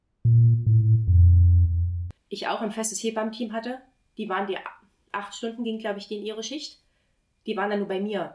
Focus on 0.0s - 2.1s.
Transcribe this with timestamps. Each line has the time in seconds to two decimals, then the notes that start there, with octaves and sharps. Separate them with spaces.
0.25 A#2
0.66 A2
1.08 F2